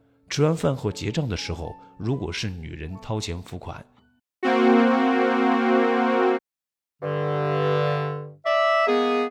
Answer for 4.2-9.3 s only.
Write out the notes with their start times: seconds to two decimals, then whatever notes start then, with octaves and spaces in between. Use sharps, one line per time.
4.43 A#3 C4 F#4
7.02 G2 D3
8.46 D5 E5
8.87 G#3 A#3 B3 G#4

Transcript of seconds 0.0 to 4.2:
吃完饭后结账的时候，如果是女人掏钱付款，